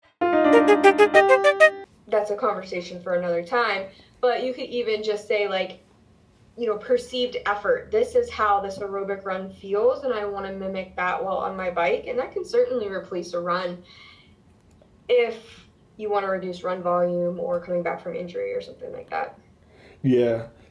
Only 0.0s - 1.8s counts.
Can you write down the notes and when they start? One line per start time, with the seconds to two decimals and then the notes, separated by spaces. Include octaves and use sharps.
0.21 F4
0.33 D#4
0.44 D4
0.53 A#4
0.55 D#4
0.68 G#4
0.84 G4
0.98 G#4
1.14 G4 D#5
1.29 C5
1.44 D5
1.60 D#5